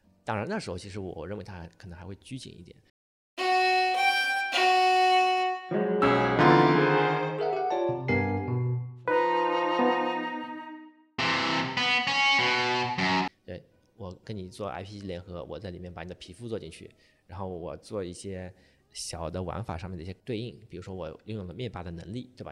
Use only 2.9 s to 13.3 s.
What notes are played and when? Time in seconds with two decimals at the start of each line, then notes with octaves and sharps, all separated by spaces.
3.38 F#4
3.95 G5
4.52 F#4
5.71 F3 F#3 G#3
6.02 B1 C#4 G#4 E6
6.39 F2 D3 E3 B3 D#4 F4 D6
6.75 D#3 G#4 C5
7.39 G#4 A#4 E5 F#5
7.53 G4 F#5
7.70 F4 C#5 D5 A5
7.89 C3
8.08 G2 B3 G4 A#4 G#5 C7
8.48 B2
9.08 F3 D#4 B4
9.79 B3
11.19 C3 E3
11.77 B3
12.07 C#4
12.39 B2
12.98 F#2